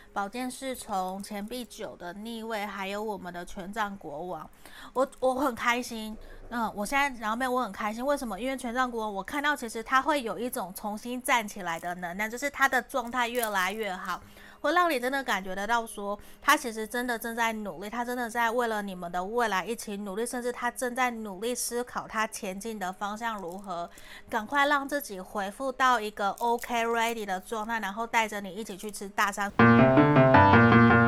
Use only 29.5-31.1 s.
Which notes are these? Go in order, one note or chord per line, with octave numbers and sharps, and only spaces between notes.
A#2
C3
D3
C3
G2
A#2
A#2
A#2